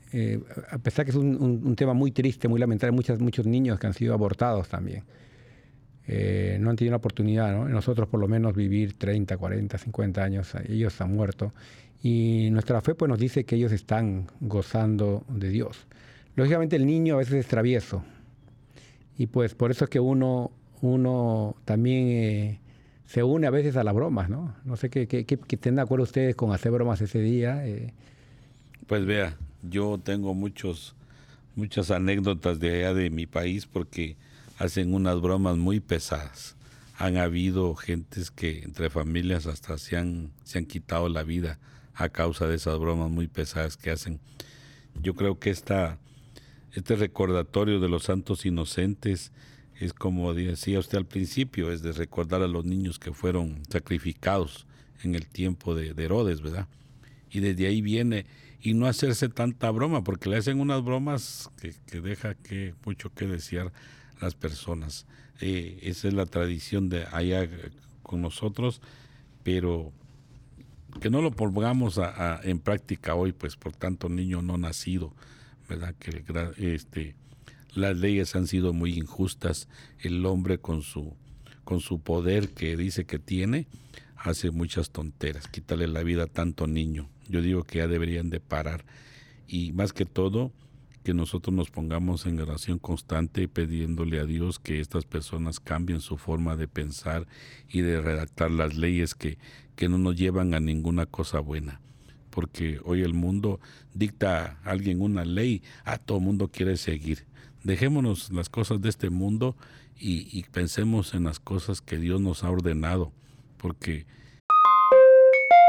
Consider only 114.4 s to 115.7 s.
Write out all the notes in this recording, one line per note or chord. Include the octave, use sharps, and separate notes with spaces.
D#6
C6
C5
C#7
F5